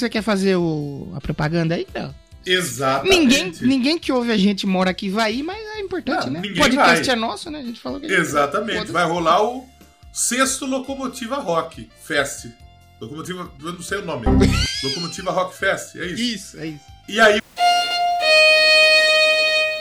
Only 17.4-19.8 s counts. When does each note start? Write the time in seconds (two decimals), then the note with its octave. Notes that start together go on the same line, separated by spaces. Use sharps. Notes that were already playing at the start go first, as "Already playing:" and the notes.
17.58 F5
18.23 D#5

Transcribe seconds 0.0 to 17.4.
Você quer fazer o, a propaganda aí? Não. Exatamente. Ninguém, ninguém que ouve a gente mora aqui vai ir, mas é importante, Não, né? ninguém Podcast vai. é nosso, né? A gente falou que gente- Exatamente. Foda-se. Vai rolar o sexto Locomotiva Rock Fest. Locomotiva, eu não sei o nome. Locomotiva Rock Fest, é isso. Isso, é isso. E aí